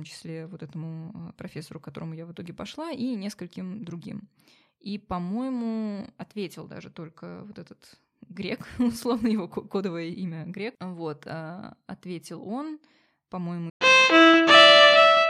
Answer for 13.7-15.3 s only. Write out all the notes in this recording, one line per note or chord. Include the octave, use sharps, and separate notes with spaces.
C5
E4
D5 E5
E5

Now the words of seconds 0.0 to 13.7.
числе вот этому э, профессору, к которому я в итоге пошла, и нескольким другим. И, по-моему, ответил даже только вот этот грек, условно его кодовое имя грек. Вот, а, ответил он. По-моему,